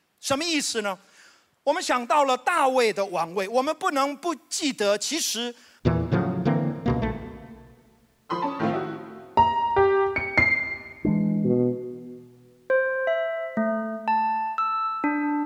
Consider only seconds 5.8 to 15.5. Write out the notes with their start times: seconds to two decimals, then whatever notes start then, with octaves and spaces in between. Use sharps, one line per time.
5.85 E2 A#2 E3
6.12 A2 C#3 F3 F#3
6.45 D3 E3 A#3 C4
6.86 C#2 B2 A#3
7.02 A#1 A3
8.29 F3 B5 C6 D#6
8.42 C#4 A5
8.59 A2 D#3 F3 A3 C4 F4
8.73 E4 F#4
9.37 A#5
9.76 G4
10.16 C#7
10.38 C7
11.05 E3 G#3 D4
11.44 B2
12.70 C5
13.07 E5
13.57 A3
14.08 A5
14.58 E6
15.04 D4